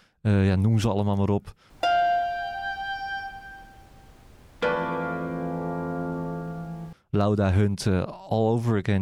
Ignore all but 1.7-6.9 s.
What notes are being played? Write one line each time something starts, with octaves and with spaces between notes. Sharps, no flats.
F5 G5
F2 E3 A3 A#3 B4 D5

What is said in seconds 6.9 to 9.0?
Lauda, Hunt, uh, all over again.